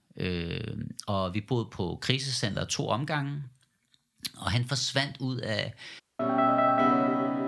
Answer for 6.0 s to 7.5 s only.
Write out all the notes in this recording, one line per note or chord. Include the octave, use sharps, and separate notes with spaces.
B2 G3 C#4 E5
G5
E5
D#5
E5
G5
C#3 G3 B3 D#4 E5
C#5
G4